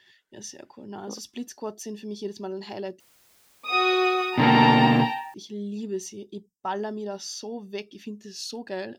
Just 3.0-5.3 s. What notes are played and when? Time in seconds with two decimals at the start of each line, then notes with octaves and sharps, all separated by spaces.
3.67 F#4 D#6
4.38 B2 D3 A#3 G5 A5 A#5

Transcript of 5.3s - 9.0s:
Ich liebe sie. Ich baller mir das so weg. Ich finde das so geil.